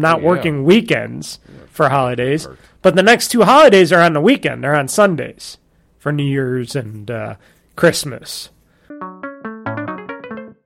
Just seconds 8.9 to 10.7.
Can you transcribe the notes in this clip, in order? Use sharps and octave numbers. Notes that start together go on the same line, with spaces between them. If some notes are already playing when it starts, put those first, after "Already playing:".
Already playing: D4
F#3
C#4
A3
A2 C#4
D4
F#3 D#4
G#4
C#4 A#4
B4
A3
C5